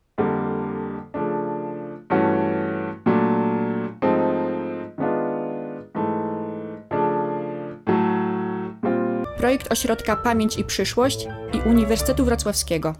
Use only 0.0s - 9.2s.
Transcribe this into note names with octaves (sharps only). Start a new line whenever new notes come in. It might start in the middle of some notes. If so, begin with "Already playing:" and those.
F2 D3 G3 A#3
C#3 F3 A3 D4
G2 E3 A3 C#4 F#4
A#2 F#3 A3 D4
G#2 F3 A3 C4 D#4
D#3 G#3 B3 D4 F4
G#2 E3 A3
C#3 F3 A3 D4
A2 F#3 A3
A#2 G3 C4 F4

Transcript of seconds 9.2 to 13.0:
Projekt Ośrodka Pamięć i Przyszłość i Uniwersytetu Wrocławskiego.